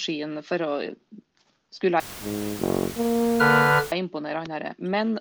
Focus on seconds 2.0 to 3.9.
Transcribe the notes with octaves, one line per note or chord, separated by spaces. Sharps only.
G#2
F#1
A#3
D3 B4 F6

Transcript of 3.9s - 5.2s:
jeg imponere andre. Men